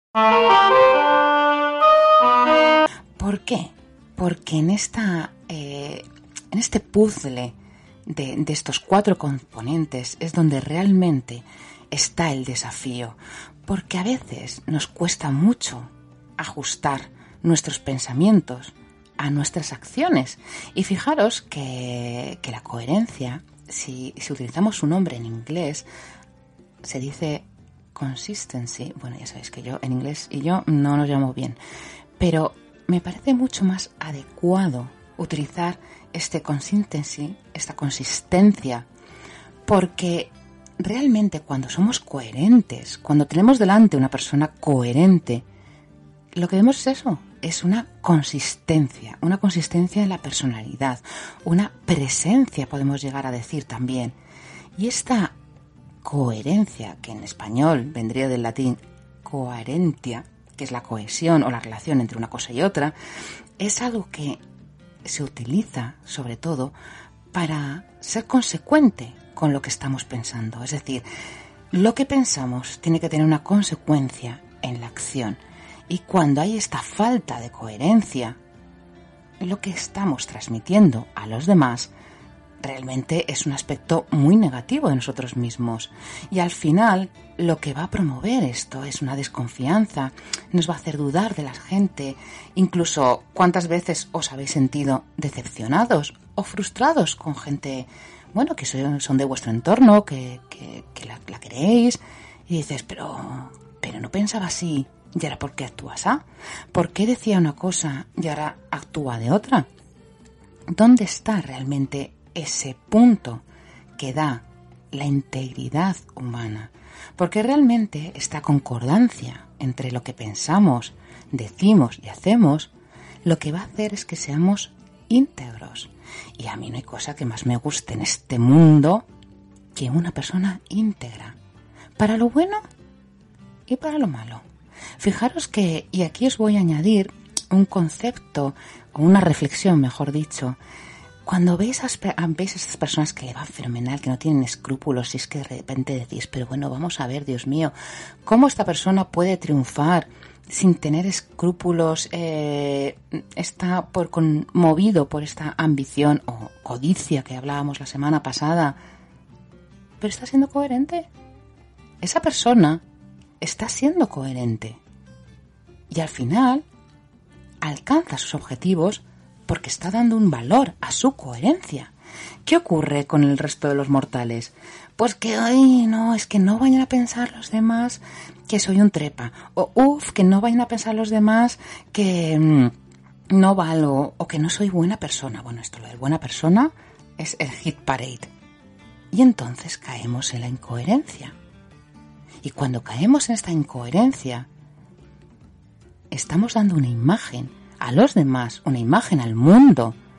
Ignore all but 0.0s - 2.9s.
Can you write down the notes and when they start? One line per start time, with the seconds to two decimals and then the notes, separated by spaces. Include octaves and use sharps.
0.16 A3
0.31 A#4
0.49 G4
0.71 C5
0.94 D4
1.81 D#5
2.21 B3
2.45 D#4